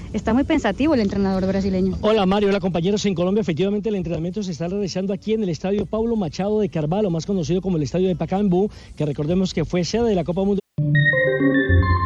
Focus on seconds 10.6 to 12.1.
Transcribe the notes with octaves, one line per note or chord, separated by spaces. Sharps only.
D3
A#6
C5
G4
C#4
A6
F2
C6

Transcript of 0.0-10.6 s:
está muy pensativo el entrenador brasileño. Hola Mario, hola compañeros en Colombia. Efectivamente el entrenamiento se está realizando aquí en el estadio Paulo Machado de Carvalho, más conocido como el estadio de Pacaembu, que recordemos que fue sede de la Copa Mundo